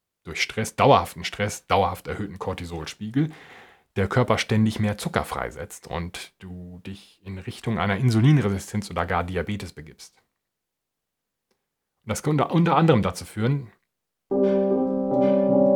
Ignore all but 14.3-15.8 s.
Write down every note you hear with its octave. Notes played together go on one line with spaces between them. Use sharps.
G3 C4 G4
G3 C4 G4
C3 G3 C#4
C3 G3 C#4